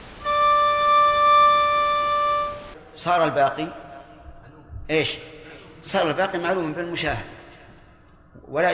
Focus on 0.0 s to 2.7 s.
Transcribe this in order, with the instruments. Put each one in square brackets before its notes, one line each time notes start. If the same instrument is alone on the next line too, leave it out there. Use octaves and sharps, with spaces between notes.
[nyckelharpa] D5 D6